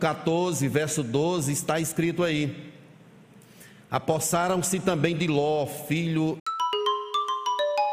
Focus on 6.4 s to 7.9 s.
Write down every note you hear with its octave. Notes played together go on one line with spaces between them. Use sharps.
E6
B5
G#4
C6
D6
C6
B5
D5
G#5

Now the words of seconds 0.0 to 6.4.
14, verso 12, está escrito aí: Apossaram-se também de Ló, filho